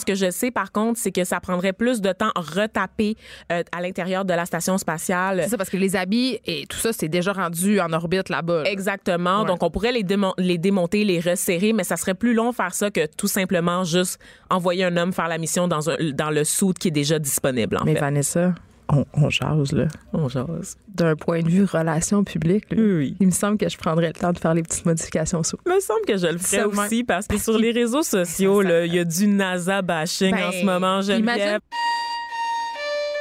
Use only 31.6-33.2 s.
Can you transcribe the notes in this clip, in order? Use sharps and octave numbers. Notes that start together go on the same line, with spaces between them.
A#5
A#5
D5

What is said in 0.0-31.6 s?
Ce que je sais, par contre, c'est que ça prendrait plus de temps retaper euh, à l'intérieur de la station spatiale. C'est ça, parce que les habits et tout ça, c'est déjà rendu en orbite là-bas. là. Exactement. Ouais. Donc, on pourrait les, démon- les démonter, les resserrer, mais ça serait plus long faire ça que tout simplement juste envoyer un homme faire la mission dans, un, dans le suit qui est déjà disponible, en Mais fait. Vanessa, on, on jase, là. On jase. D'un point de vue relation publique, là, Oui. il me semble que je prendrais le temps de faire les petites modifications sous. me semble que je le ferais aussi parce que sur les réseaux sociaux, là, il y a du NASA bashing en ce moment, Ben, Imagine Geneviève.